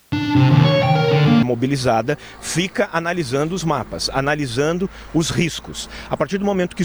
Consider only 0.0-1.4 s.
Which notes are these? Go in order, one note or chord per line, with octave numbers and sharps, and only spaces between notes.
D4
C3
D#2
C#5
G5
A#4
D3
A#3